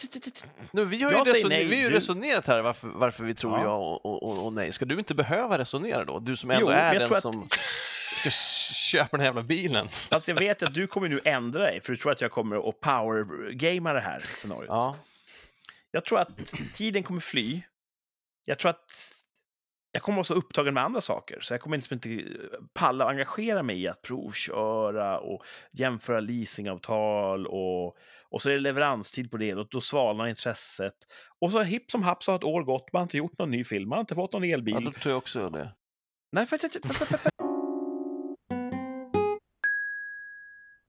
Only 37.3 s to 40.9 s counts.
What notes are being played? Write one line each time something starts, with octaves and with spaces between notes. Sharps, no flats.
C#4 D4 F4 F#4 D#5
B3
C4
G#4
G#6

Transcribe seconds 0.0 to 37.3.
Nu, vi har ju, resoner- nej, vi har ju du- resonerat här varför, varför vi tror Ja. ja och, och, och, och nej. Ska du inte behöva resonera då? Du som ändå Jo, är den att- som ska köpa den här jävla bilen. Fast jag vet att du kommer nu ändra dig, för du tror att jag kommer att power-gamea det här scenariot. Ja. Jag tror att tiden kommer fly. Jag tror att jag kommer vara så upptagen med andra saker, så jag kommer liksom inte palla och engagera mig i att provköra och jämföra leasingavtal och, och så är det leveranstid på det och då svalnar intresset. Och så hipp som happ så har ett år gått, man har inte gjort någon ny film, man har inte fått någon elbil. ja, då tror jag också det. Nej,